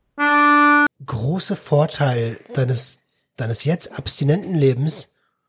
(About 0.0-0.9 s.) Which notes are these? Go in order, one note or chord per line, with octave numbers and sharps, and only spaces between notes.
D4